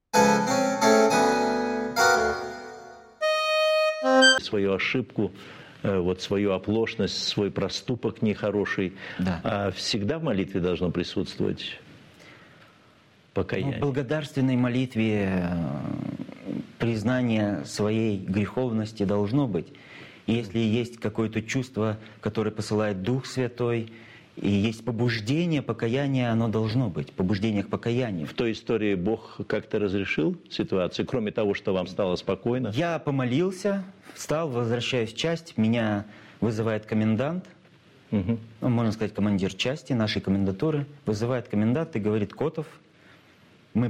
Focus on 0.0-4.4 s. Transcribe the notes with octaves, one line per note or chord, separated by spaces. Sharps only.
C#2 F3 A4 B4 G#5
C4 C#4
A3 C4 C#4 G#4 A4
D2 B3 G#5 D#6
B3 F#4 G4 A#4 F5
D2
D#5
C4
G6